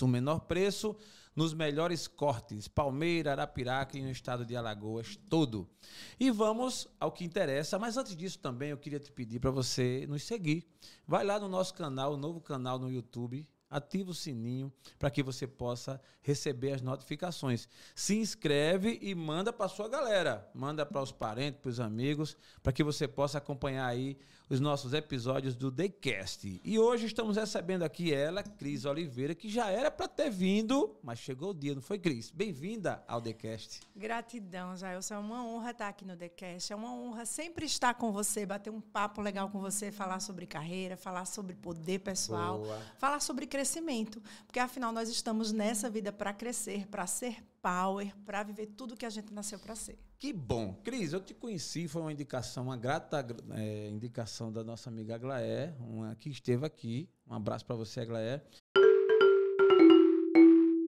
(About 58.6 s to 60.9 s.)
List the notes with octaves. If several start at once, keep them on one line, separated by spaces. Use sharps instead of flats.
G4
A4
A4
G4
G4
F#4
E4
F#4
E4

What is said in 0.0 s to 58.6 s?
O menor preço nos melhores cortes, Palmeira, Arapiraca e no estado de Alagoas todo. E vamos ao que interessa, mas antes disso também eu queria te pedir para você nos seguir. Vai lá no nosso canal, o novo canal no YouTube, ativa o sininho para que você possa receber as notificações. Se inscreve e manda para sua galera, manda para os parentes, para os amigos, para que você possa acompanhar aí os nossos episódios do TheCast. E hoje estamos recebendo aqui ela, Cris Oliveira, que já era para ter vindo, mas chegou o dia, não foi, Cris? Bem-vinda ao TheCast. Gratidão, Jailson. É uma honra estar aqui no TheCast. É uma honra sempre estar com você, bater um papo legal com você, falar sobre carreira, falar sobre poder pessoal, Boa. falar sobre crescimento. Porque, afinal, nós estamos nessa vida para crescer, para ser power, para viver tudo que a gente nasceu para ser. Que bom. Cris, eu te conheci, foi uma indicação, uma grata é, indicação da nossa amiga Aglaé, uma que esteve aqui. Um abraço para você, Aglaé.